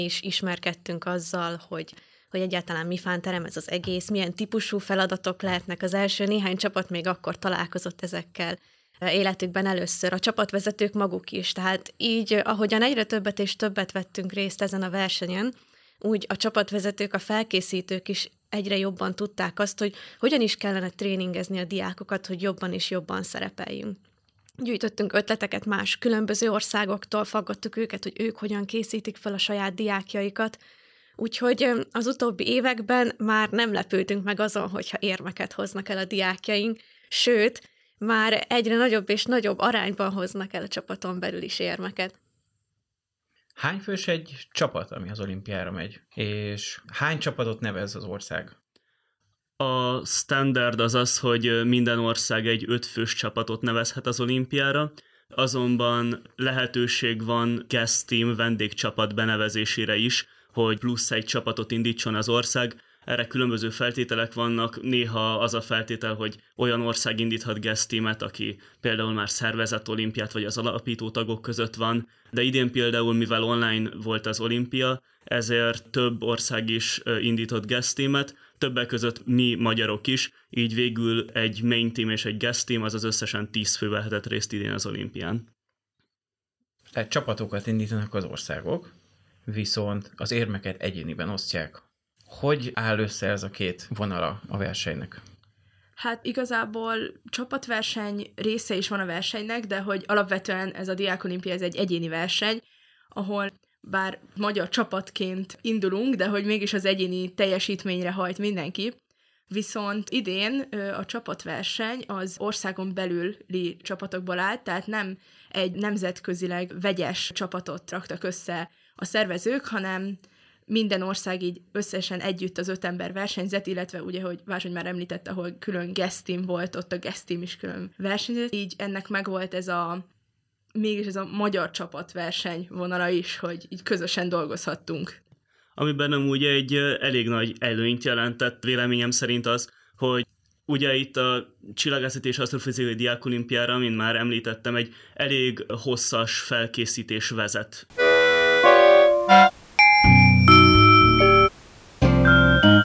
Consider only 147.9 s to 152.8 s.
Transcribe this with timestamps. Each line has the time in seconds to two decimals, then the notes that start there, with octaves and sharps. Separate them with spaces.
147.99 E2 B4
148.63 B3 F4 G4 C#5 D5
149.29 G3 C5 F5 F#5
149.79 G#5 C7 D7
150.04 F#2 B2
150.48 D#4 F#4 E6 D7
150.74 G#2
151.01 D1
151.19 G4 D5 C#7
152.02 C2 F3 C4 D4 C5
152.25 F6 G6
152.63 G#2 D#4 F#7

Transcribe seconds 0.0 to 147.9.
is ismerkedtünk azzal, hogy hogy egyáltalán mi fánterem ez az egész, milyen típusú feladatok lehetnek. Az első néhány csapat még akkor találkozott ezekkel életükben először, a csapatvezetők maguk is. Tehát így, ahogyan egyre többet és többet vettünk részt ezen a versenyen, úgy a csapatvezetők, a felkészítők is egyre jobban tudták azt, hogy hogyan is kellene tréningezni a diákokat, hogy jobban és jobban szerepeljünk. Gyűjtöttünk ötleteket más különböző országoktól, faggattuk őket, hogy ők hogyan készítik fel a saját diákjaikat, Úgyhogy az utóbbi években már nem lepődünk meg azon, hogyha érmeket hoznak el a diákjaink, sőt, már egyre nagyobb és nagyobb arányban hoznak el a csapaton belül is érmeket. Hány fős egy csapat, ami az olimpiára megy? És hány csapatot nevez az ország? A standard az az, hogy minden ország egy ötfős csapatot nevezhet az olimpiára, azonban lehetőség van guest team vendégcsapat benevezésére is, hogy plusz egy csapatot indítson az ország. Erre különböző feltételek vannak, néha az a feltétel, hogy olyan ország indíthat gesztímet, aki például már szervezett olimpiát, vagy az alapító tagok között van, de idén például, mivel online volt az olimpia, ezért több ország is indított gesztímet, többek között mi magyarok is, így végül egy main team és egy guest team, az az összesen 10 fő vehetett részt idén az olimpián. Tehát csapatokat indítanak az országok, viszont az érmeket egyéniben osztják. Hogy áll össze ez a két vonala a versenynek? Hát igazából csapatverseny része is van a versenynek, de hogy alapvetően ez a Diák Olimpia ez egy egyéni verseny, ahol bár magyar csapatként indulunk, de hogy mégis az egyéni teljesítményre hajt mindenki. Viszont idén a csapatverseny az országon belüli csapatokból állt, tehát nem egy nemzetközileg vegyes csapatot raktak össze a szervezők, hanem minden ország így összesen együtt az öt ember versenyzett, illetve ugye, hogy Vásony már említette, ahol külön guest team volt, ott a guest team is külön versenyzett, így ennek megvolt ez a mégis ez a magyar csapatverseny vonala is, hogy így közösen dolgozhattunk. Amiben nem úgy egy elég nagy előnyt jelentett véleményem szerint az, hogy Ugye itt a csillagászati és asztrofizikai diákolimpiára, mint már említettem, egy elég hosszas felkészítés vezet